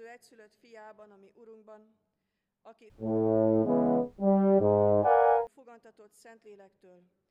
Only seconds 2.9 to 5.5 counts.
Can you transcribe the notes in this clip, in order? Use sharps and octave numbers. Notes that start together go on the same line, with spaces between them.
A2
C#3 E3 G#3 B3
G3
G#2
A#4 B4 D5 F5 F#5 G#5